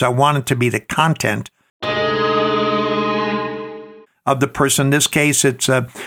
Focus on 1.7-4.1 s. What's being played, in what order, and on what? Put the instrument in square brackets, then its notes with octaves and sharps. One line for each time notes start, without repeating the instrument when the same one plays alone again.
[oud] D2 C3 D#5 [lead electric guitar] G#3 [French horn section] D#4 A4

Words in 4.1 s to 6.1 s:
of the person. In this case, it's uh,